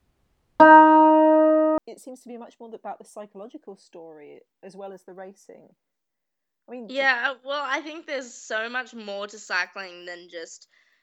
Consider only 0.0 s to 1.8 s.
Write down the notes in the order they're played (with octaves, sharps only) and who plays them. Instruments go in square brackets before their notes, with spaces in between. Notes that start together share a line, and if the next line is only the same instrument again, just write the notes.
[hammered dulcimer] D#4